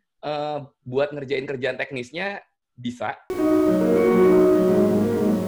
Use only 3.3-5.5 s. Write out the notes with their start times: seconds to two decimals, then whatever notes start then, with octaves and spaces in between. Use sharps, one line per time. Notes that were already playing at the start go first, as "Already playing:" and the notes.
Already playing: F#4
3.38 D#4
3.53 D#4
3.67 F#3
3.81 A#3
3.96 F#4
4.10 F#3
4.24 D#4
4.39 D#4
4.54 F#3
4.68 G#2
4.83 G#2
4.97 A#3
5.12 G#2
5.26 F#3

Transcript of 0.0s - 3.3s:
eh, buat ngerjain kerjaan teknisnya bisa,